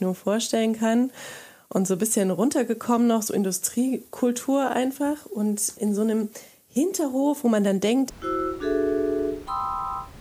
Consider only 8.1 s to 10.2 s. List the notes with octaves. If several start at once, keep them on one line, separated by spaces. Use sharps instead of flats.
E4 F#4 C5 E6
D4 F#4 G#4 A4 E5
G5 B5 C6 D#6 E6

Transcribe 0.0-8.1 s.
nur vorstellen kann. Und so ein bisschen runtergekommen noch, so Industriekultur einfach. Und in so einem Hinterhof, wo man dann denkt,